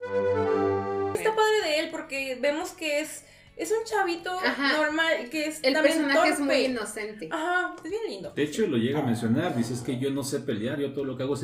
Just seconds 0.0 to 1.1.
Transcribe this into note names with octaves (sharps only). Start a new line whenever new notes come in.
G2 B4
B4
G2 B4
A4
G2 G4
G2
G2